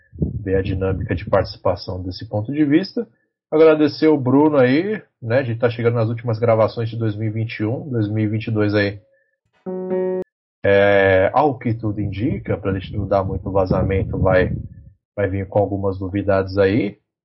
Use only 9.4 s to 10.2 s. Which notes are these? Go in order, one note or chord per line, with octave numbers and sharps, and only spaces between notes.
F#3
F#3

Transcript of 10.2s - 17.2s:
é, ao que tudo indica, para a gente não dar muito vazamento, vai, vai vir com algumas novidades aí,